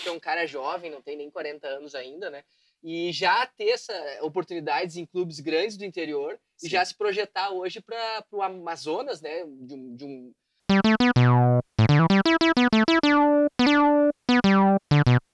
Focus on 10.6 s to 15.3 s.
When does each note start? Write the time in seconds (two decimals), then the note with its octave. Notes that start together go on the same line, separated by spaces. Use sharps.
10.69 G3
10.84 A3
11.00 B3
11.16 B2
11.79 A2
11.89 D3
11.99 E3
12.10 G3
12.26 E4
12.41 E4
12.57 B3
12.73 A3
12.88 E4
13.03 D4
13.59 B3
13.66 D4
14.29 B3
14.44 G3
14.91 D3
15.07 B2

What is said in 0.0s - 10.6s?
ter um cara jovem, não tem nem 40 anos ainda, né? E já ter essa oportunidades em clubes grandes do interior Sim. e já se projetar hoje para o Amazonas, né? De um, de um,